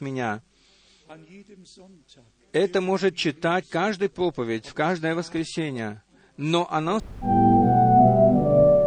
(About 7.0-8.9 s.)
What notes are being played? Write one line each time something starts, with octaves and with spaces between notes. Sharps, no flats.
A2 G3 B3 G5
B2 F#3 A3 F#5
B2 G3 B3 E5
D2 D3 F#3 D5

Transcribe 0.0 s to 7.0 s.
меня. Это может читать каждый проповедь, в каждое воскресенье. Но оно